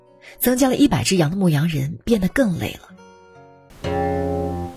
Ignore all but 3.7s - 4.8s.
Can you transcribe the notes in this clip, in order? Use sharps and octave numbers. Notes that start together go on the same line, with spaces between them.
F2 C#3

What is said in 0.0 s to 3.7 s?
增加了一百只羊的牧羊人变得更累了。